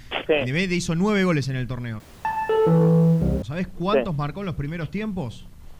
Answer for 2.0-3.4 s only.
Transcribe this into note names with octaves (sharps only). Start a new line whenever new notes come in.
A5
A4
E3
C2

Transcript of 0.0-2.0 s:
Sí. Independiente hizo nueve goles en el torneo.